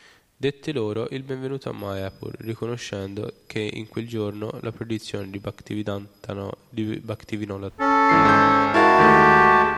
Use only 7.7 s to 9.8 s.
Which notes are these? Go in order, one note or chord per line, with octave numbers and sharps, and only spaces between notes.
C#4 A4
G#1 E3 C7
G#2 G6
G#3 E4 F#4 A#4 F5 A5
D#2 D#3 A3 G4